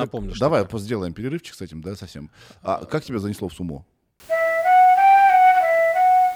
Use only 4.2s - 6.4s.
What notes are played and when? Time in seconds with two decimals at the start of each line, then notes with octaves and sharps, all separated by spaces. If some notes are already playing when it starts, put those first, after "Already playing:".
4.30 E5
4.64 F#5
4.96 G5
5.30 F#5
5.55 F#5
5.62 E5
5.94 F#5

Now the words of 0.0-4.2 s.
Напомнишь. давай просто сделаем перерывчик с этим, да, совсем. А как тебя занесло в сумо?